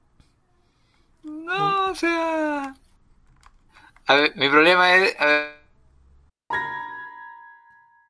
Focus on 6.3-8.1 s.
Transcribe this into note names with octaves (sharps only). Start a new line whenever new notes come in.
A#5 B5 G#6 A#6